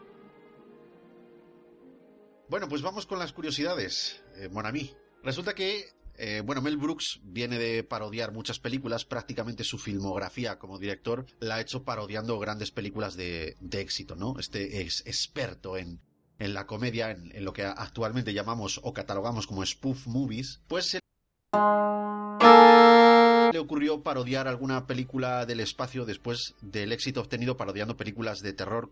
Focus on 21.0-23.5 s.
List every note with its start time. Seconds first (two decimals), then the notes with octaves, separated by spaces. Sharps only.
21.53 G#3
22.40 A#3 A4 G#5 D6